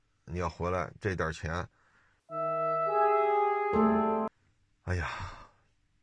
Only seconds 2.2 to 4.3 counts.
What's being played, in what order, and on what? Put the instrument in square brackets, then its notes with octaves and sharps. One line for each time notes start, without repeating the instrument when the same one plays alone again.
[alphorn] D#3 [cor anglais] E5
[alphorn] G4 [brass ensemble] G#4
[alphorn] G3 [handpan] A3 A4 [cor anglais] C4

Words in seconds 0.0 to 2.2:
你要回来这点钱，